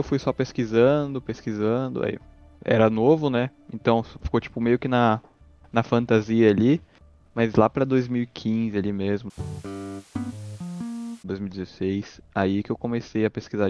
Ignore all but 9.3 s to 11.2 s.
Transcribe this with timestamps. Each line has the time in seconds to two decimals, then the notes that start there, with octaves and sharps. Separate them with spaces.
9.38 D#1 F#2 D3
9.64 G2
10.15 G2 A#3 B3 C#4
10.32 G#2
10.60 F3
10.80 A#3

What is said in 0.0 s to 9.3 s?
fui só pesquisando, pesquisando, aí era novo, né? Então ficou tipo meio que na, na fantasia ali. Mas lá pra 2015 ali mesmo,